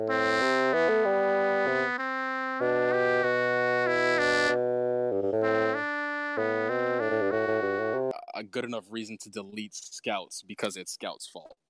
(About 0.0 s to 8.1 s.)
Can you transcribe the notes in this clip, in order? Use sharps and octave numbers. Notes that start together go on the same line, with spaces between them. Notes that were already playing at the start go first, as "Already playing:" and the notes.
Already playing: A2
C4
C3
E3 B3
A3
G3
C3
C4
B2 D4
G4
B2 F#4
E4
D4
B2
G2
G2
A2
C4
D4
A2 B3
B2 C4
A2 D4
A2
G2
A2 F#4
A2
G2
A2
C3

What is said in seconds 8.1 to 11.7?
a, good enough reason to delete scouts because it's scouts' fault.